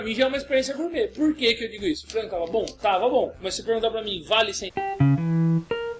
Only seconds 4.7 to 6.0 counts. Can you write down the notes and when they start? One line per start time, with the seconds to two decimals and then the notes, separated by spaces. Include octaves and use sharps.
4.77 G4
5.00 C#3
5.18 E3
5.71 A#4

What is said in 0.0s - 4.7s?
mim já é uma experiência gourmet. Por que que eu digo isso? O frango tava bom? Tava bom. Mas se perguntar pra mim, vale 100